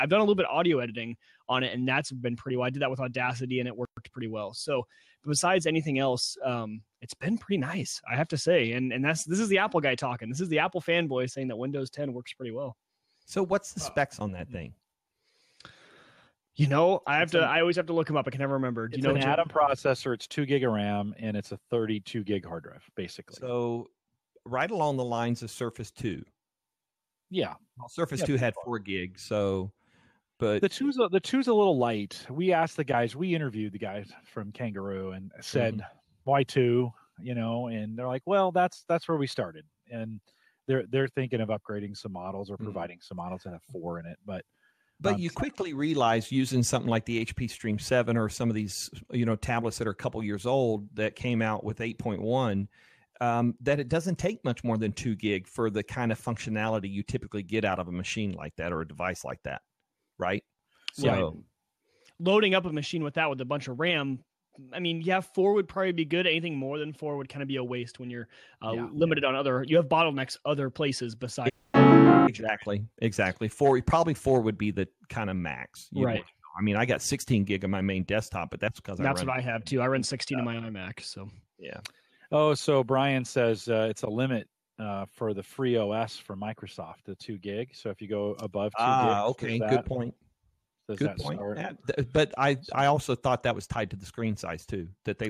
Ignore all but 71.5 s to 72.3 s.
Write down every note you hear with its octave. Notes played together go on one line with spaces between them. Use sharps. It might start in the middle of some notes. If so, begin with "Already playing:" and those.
C#2 B2 F#3 A3 C#4
E4
C3 D#3 F#3 F4